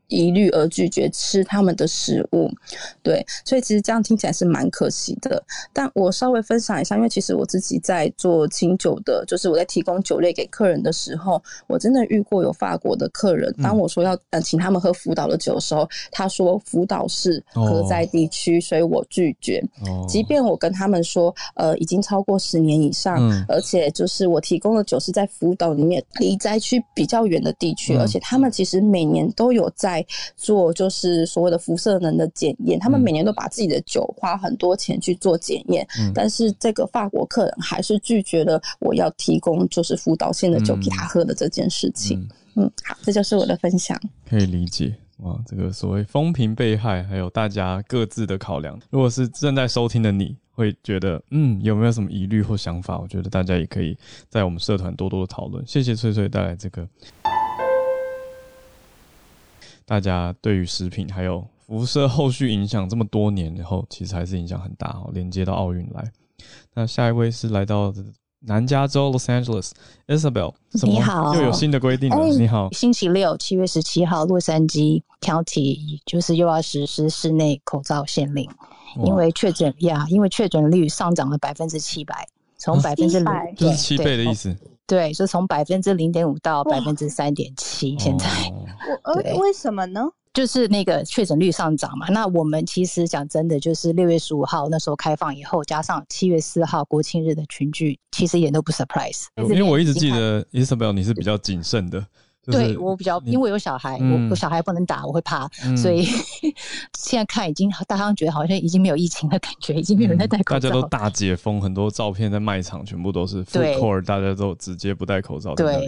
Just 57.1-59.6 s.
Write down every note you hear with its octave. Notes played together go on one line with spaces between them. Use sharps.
A5
B5
C5